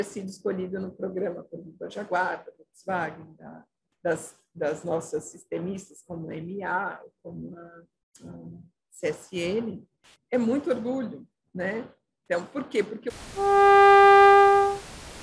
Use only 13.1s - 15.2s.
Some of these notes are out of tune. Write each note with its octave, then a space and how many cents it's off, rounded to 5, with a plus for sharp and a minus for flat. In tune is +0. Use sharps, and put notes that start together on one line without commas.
G4 +30